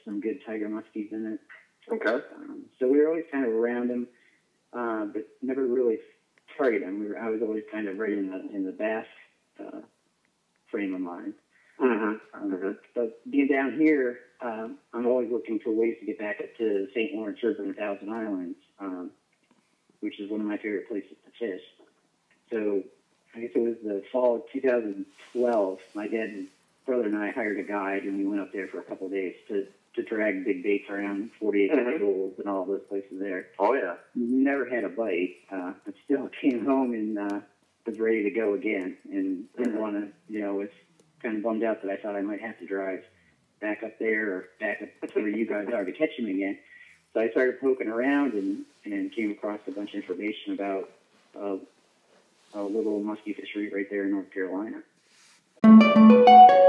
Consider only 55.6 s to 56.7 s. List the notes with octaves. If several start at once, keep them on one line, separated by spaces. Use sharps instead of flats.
A3
D5
A3
B4
F#5
C#5